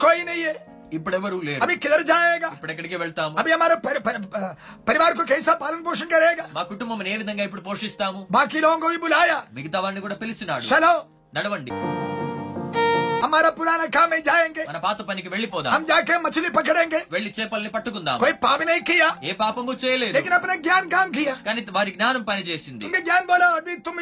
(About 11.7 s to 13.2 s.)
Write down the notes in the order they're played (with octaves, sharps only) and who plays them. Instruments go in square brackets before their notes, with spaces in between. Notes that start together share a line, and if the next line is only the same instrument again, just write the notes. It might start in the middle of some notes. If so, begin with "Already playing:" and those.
Already playing: [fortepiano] G2 [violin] A#4
[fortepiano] D3 F3 A#3
G2
D3 F3 A#3
G2
D3 F3 A#3
[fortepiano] G2 [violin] A#4
[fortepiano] D3 F3 A#3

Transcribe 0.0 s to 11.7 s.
कोई नहीं है ఇప్పుడు ఎవరు లేరు अभी किधर जाएगा ఇప్పుడు ఎక్కడికి వెళ్తాము अभी हमारे परि, परि, परिवार को कैसा पालन पोषण करेगा మా కుటుంబం ఏ విధంగా ఇప్పుడు పోషిస్తాము बाकी लोगों को भी बुलाया మిగతా వాడిని కూడా పిలిచినాడు चलो నడవండి